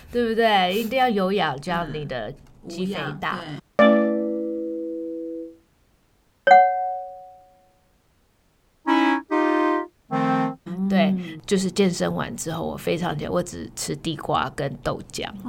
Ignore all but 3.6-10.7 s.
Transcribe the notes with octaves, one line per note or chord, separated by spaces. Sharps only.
A3 C#4 E4 B4 D5
C#5 F#5
C#4 D#4 E4
D#4 F4 G4
D#3 F3 A3 C4